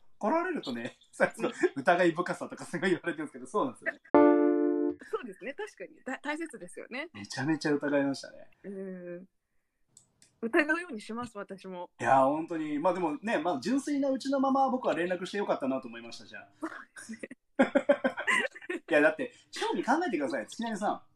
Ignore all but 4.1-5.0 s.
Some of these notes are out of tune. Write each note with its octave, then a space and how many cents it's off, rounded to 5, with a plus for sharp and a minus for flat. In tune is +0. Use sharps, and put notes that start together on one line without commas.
D4 +0 F4 +0 A4 -10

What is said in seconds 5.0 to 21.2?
そうですね。確かにだ大切ですよね。めちゃめちゃ疑いましたね。うん。疑うようにします、私も。いやー、本当に、まあでもね、まあ純粋なうちのまま僕は連絡してよかったなと思いました、じゃあ。いや、だって、正味考えてください、月成さん。